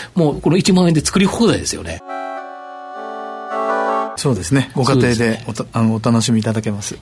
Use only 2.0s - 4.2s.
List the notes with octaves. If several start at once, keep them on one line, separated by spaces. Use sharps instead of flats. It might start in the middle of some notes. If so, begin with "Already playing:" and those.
Already playing: C#4 F#4
E5 G5
C#4 F#4 D5 F#5
A3 C#4 G4
A3 C#4 G4 C#5 E5
B4 D5
A4 C#5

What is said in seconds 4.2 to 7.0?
そうですね。ご家庭でお,、あのお楽しみいただけます。